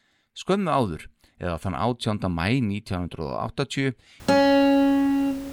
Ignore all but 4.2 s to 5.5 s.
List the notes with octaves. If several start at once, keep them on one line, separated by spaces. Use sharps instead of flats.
C#4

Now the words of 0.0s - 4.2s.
Skömmu áður, eða þann 18. mæ 1980,